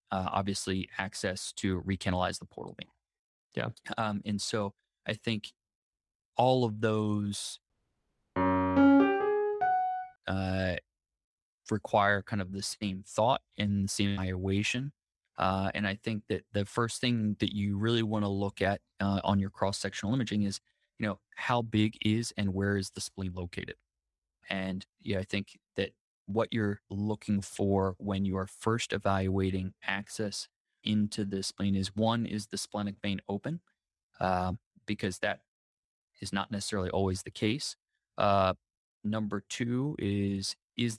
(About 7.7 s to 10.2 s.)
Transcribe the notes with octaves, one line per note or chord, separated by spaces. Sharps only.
F#2
C#4
G4
G#4
F#5